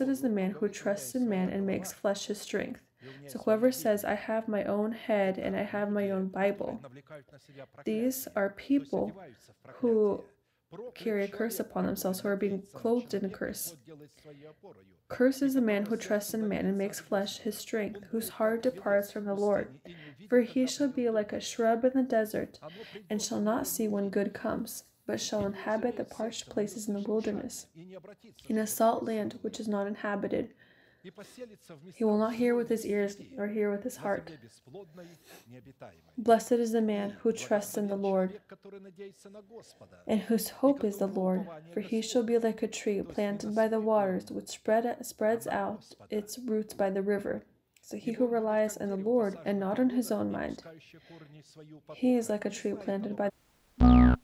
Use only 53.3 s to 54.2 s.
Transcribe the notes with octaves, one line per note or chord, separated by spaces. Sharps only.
B1 B3